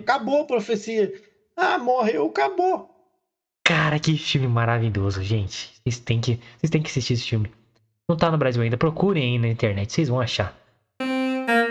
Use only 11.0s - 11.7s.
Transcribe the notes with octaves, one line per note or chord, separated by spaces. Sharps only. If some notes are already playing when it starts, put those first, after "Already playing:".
Already playing: C4
A#3